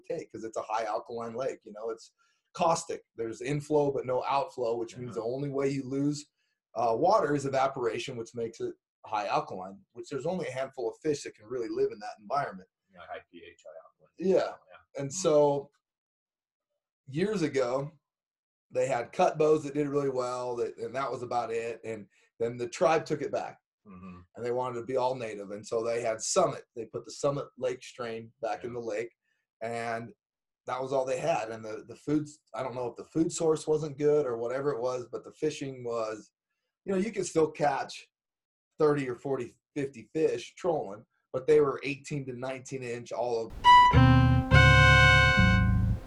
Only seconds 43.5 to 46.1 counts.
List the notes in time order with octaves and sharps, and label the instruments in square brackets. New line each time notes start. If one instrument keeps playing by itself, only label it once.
[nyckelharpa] B5
[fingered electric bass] D#2 B2 [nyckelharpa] C4
[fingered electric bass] D2 A2 C#3 [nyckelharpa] C5 F#5
[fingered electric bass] E1 A1 F#3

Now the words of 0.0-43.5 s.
take because it's a high alkaline lake, you know, it's caustic. There's inflow but no outflow, which means uh-huh. the only way you lose uh, water is evaporation, which makes it high alkaline, which there's only a handful of fish that can really live in that environment. know, high pH, high alkaline. Yeah. yeah. And mm. so years ago, they had cut bows that did really well, that, and that was about it. And then the tribe took it back hmm and they wanted to be all native. And so they had Summit. They put the Summit Lake strain back in the lake, and that was all they had. And the, the foods, I don't know if the food source wasn't good or whatever it was, but the fishing was, you know, you could still catch 30 or 40, 50 fish trolling, but they were 18 to 19 inch, all of